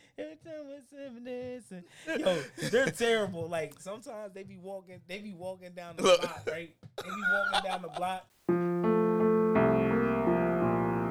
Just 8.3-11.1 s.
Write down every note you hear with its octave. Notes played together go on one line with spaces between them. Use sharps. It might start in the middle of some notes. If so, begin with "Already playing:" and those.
F3
A3
A3
C2
A#3
F3
A#2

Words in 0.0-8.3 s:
Every time it's seven days. and- Yo, they're terrible. Like sometimes they be walking, they be walking down the block, right? They be walking down the block,